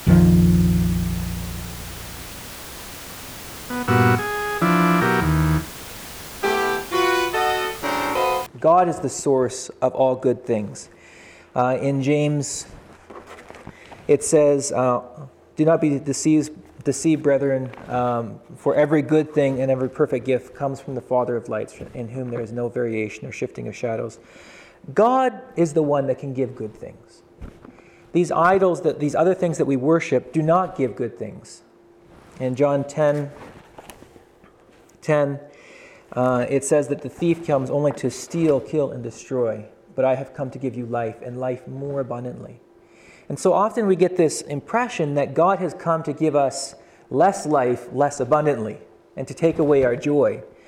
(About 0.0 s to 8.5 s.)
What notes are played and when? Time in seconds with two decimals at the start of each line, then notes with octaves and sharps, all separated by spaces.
0.06 A#1 F2 D#3 F3
3.70 B3
3.88 G2 A#2 B3 F#4 E6
4.19 G#4
4.62 E3 F3 D4 E4
5.01 B2 F#3 E4 G4 A#4
5.21 D#2 E3
6.43 A3 B3 E4 G4
6.92 F4 F#4 B4
7.34 F#4 A4 D#5
7.83 A2 C#3 F#3 D4 C5 A#5
8.15 F#4 A4 B4 C5 D#5 F5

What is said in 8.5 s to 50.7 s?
God is the source of all good things. Uh, in James, it says, uh, Do not be deceived, deceived brethren, um, for every good thing and every perfect gift comes from the Father of lights, in whom there is no variation or shifting of shadows. God is the one that can give good things. These idols, that these other things that we worship, do not give good things. In John 10, 10 uh, it says that the thief comes only to steal, kill, and destroy, but I have come to give you life, and life more abundantly. And so often we get this impression that God has come to give us less life, less abundantly, and to take away our joy.